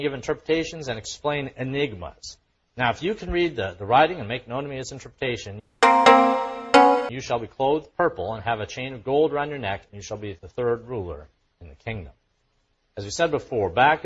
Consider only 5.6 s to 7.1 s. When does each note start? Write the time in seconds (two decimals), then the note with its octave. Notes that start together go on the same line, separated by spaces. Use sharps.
5.83 A#3 C4
6.06 A#3 C4
6.74 B3 C#4